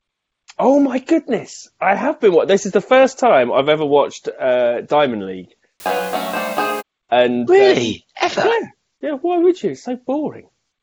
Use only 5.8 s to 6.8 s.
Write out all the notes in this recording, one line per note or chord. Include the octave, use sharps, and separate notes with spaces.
F#3 F4 B4 C5 G#5
F#3 A3 C#4
G3 A3 C5
A3 G#4 C5